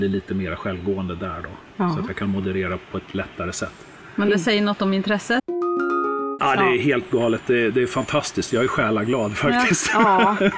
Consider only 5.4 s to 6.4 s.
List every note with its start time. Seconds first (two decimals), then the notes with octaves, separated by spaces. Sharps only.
5.48 F4
5.61 F4 D#6
5.77 C#4 F6
5.90 G#4 D#6
6.04 G#4
6.19 C#4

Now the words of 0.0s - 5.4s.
blir lite mer självgående där då. Ja. Så att jag kan moderera på ett lättare sätt. Men det säger något om intresset.